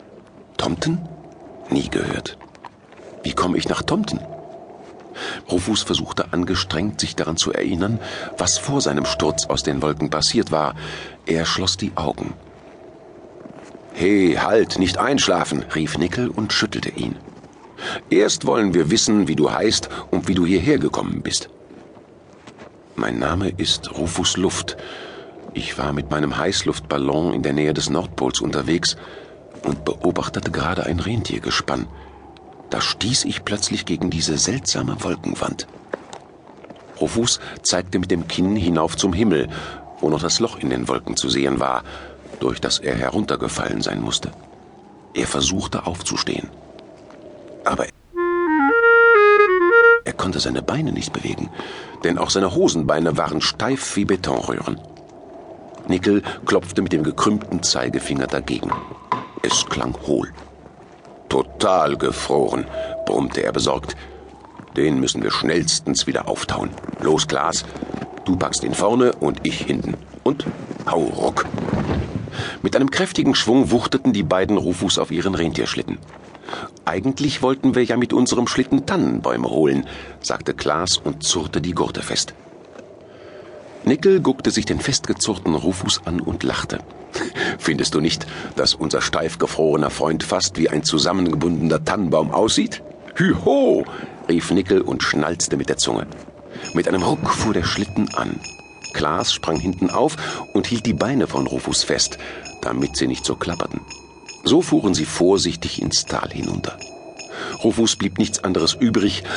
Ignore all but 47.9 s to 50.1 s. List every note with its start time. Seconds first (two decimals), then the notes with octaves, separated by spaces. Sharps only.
48.14 F4
48.47 D#4
48.59 C#4
48.70 A#4
48.82 A#4
49.15 G#4
49.38 G#4
49.48 F#4
49.59 F4
49.70 A#4
49.82 A#4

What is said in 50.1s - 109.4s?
er konnte seine Beine nicht bewegen, denn auch seine Hosenbeine waren steif wie Betonröhren. Nickel klopfte mit dem gekrümmten Zeigefinger dagegen. Es klang hohl. Total gefroren, brummte er besorgt. Den müssen wir schnellstens wieder auftauen. Los, Klaas. Du packst ihn vorne und ich hinten. Und hau ruck. Mit einem kräftigen Schwung wuchteten die beiden Rufus auf ihren Rentierschlitten. Eigentlich wollten wir ja mit unserem Schlitten Tannenbäume holen, sagte Klaas und zurrte die Gurte fest. Nickel guckte sich den festgezurrten Rufus an und lachte. Findest du nicht, dass unser steif gefrorener Freund fast wie ein zusammengebundener Tannenbaum aussieht? Hüho! rief Nickel und schnalzte mit der Zunge. Mit einem Ruck fuhr der Schlitten an. Klaas sprang hinten auf und hielt die Beine von Rufus fest, damit sie nicht so klapperten. So fuhren sie vorsichtig ins Tal hinunter. Rufus blieb nichts anderes übrig,